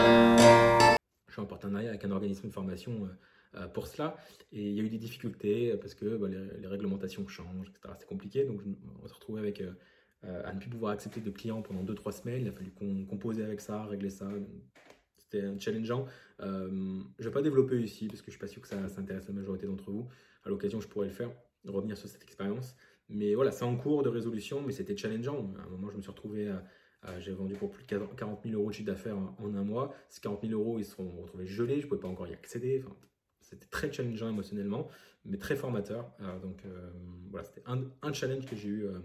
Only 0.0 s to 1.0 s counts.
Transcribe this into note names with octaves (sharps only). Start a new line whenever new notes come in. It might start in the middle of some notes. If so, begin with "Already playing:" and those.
Already playing: A#2 G3 A#3
A#2 G3 A#3
A4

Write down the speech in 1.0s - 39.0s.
Je suis en partenariat avec un organisme de formation euh, pour cela. Et il y a eu des difficultés euh, parce que bah, les, réglementations changent, etc. C'est compliqué. Donc on s'est retrouvé avec euh, à ne plus pouvoir accepter de clients pendant 2-3 semaines. Il a fallu qu'on composer avec ça, régler ça. C'était challengeant. je ne vais pas développer ici parce que je ne suis pas sûr que ça, intéresse la majorité d'entre vous. À l'occasion, je pourrais le faire, revenir sur cette expérience. Mais voilà, c'est en cours de résolution, mais c'était challengeant. À un moment, je me suis retrouvé j'ai vendu pour plus de 40 000 euros de chiffre d'affaires en, un mois. Ces 40 000 euros, ils se sont retrouvés gelés. Je ne pouvais pas encore y accéder. C'était très challengeant émotionnellement, mais très formateur. Euh, donc euh, voilà, c'était un, challenge que j'ai eu euh,